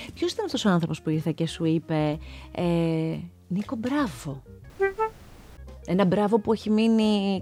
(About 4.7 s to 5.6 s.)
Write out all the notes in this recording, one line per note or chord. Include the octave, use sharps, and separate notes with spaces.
G4
A4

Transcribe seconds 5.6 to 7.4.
Ένα μπράβο που έχει μείνει